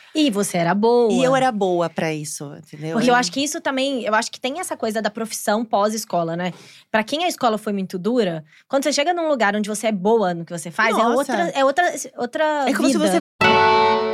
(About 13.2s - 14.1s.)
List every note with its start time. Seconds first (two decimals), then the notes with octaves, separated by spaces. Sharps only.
13.41 F#3 A3 C#5 E5 F#5 A5